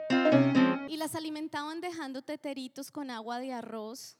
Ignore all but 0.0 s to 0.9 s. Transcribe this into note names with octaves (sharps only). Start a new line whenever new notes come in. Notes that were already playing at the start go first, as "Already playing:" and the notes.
Already playing: D#4
C4 F4
D#4
C3 C#4
F3 G#3 C4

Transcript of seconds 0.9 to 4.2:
Y las alimentaban dejando teteritos con agua de arroz.